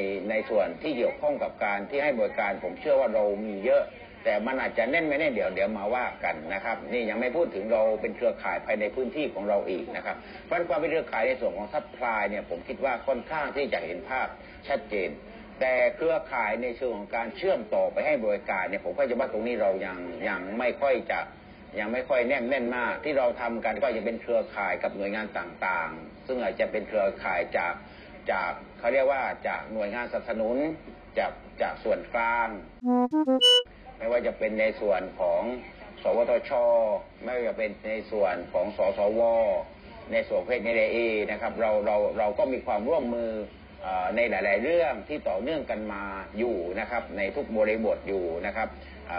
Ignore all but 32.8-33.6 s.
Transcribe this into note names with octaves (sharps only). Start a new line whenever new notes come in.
B3
D#4
C4
B4 F#7